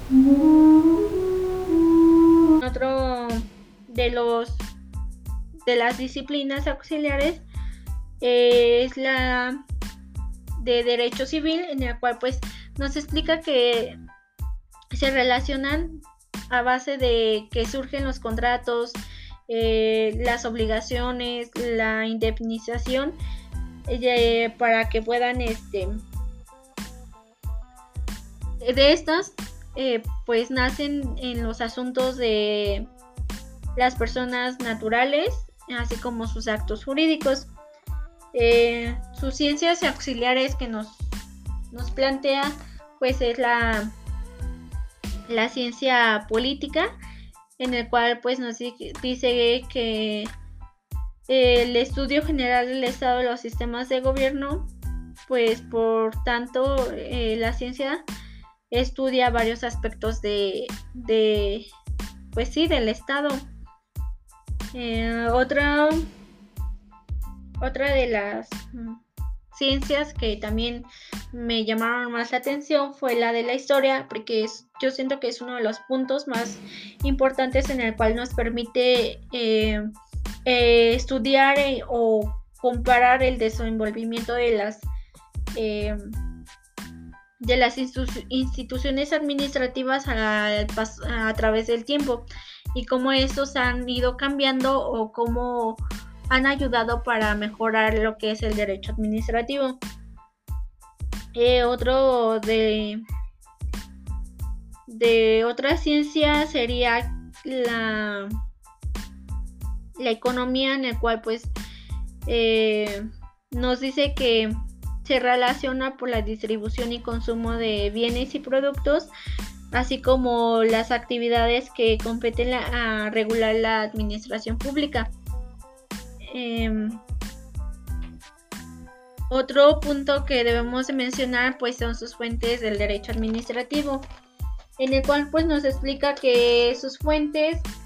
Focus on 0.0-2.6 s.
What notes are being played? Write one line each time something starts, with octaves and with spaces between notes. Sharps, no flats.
C4
C#4
D#4
E4
G#4
F#4
E4
D#4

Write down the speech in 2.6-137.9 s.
otro de los de las disciplinas auxiliares es la de derecho civil, en la cual pues nos explica que se relacionan a base de que surgen los contratos, eh, las obligaciones, la indemnización, eh, para que puedan, este, de estas, eh, pues nacen en los asuntos de las personas naturales, así como sus actos jurídicos. sus ciencias auxiliares que nos, nos plantea, pues es la, la ciencia política, en el cual pues nos dice que el estudio general del estado de los sistemas de gobierno, pues por tanto eh, la ciencia estudia varios aspectos de, pues sí, del estado. Eh, otra, otra de las ciencias que también me llamaron más la atención fue la de la historia, porque yo siento que es uno de los puntos más importantes en el cual nos permite eh, eh, estudiar eh, o comparar el desenvolvimiento de las de las instituciones administrativas a, través del tiempo y cómo estos han ido cambiando o cómo han ayudado para mejorar lo que es el derecho administrativo. Eh, otro de, de otra ciencia sería la, la economía en el cual pues eh, nos dice que se relaciona por la distribución y consumo de bienes y productos así como las actividades que competen a regular la administración pública. Em, otro punto que debemos de mencionar pues son sus fuentes del derecho administrativo, en el cual pues nos explica que sus fuentes